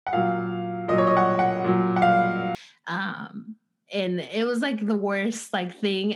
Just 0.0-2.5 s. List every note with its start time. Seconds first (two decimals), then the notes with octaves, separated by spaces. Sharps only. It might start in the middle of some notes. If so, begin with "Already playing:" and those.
0.07 F#5
0.13 A#2 F#3 F5
0.88 A#2 F#3 D#5
0.98 C#5
1.07 D#5
1.17 F#5
1.39 F#5
1.64 A#2 F#3
1.96 F#5
2.02 F5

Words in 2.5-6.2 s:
Um and it was like the worst like thing.